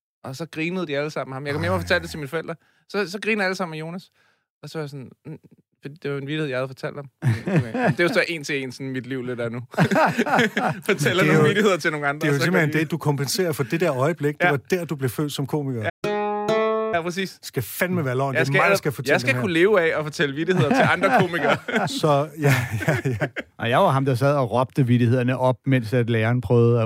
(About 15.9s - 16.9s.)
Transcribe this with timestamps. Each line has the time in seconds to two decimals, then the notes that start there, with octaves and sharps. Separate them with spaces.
16.04 G#3
16.48 A3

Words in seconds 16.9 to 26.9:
Ja, præcis. skal fandme være løgn. Jeg Det er mig, der skal, skal fortælle jeg skal kunne leve af at fortælle vittigheder til andre komikere. Så ja, ja, ja. Og jeg var ham, der sad og råbte vittighederne op, mens at læreren prøvede at